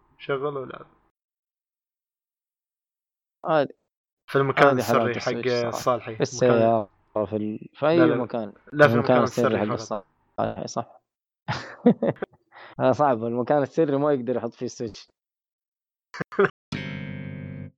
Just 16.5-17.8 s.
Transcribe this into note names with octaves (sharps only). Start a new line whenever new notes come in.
G1 F#2 C3